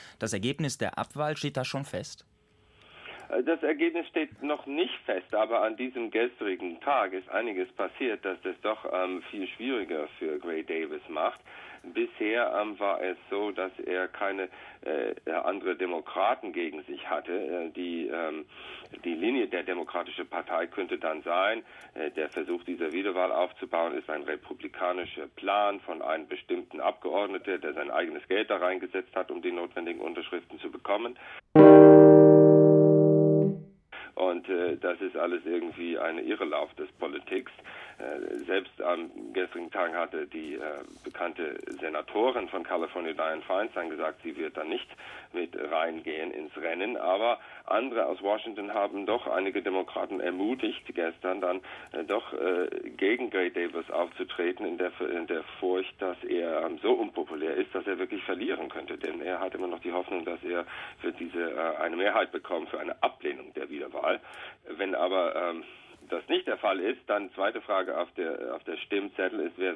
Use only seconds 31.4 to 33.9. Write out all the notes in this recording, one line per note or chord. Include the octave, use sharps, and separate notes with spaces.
D#3 G3